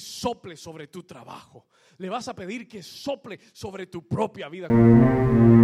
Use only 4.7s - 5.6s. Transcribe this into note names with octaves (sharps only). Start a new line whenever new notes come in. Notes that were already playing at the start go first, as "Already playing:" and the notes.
Already playing: A#2
C3
A#2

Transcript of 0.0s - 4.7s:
sople sobre tu trabajo. Le vas a pedir que sople sobre tu propia vida.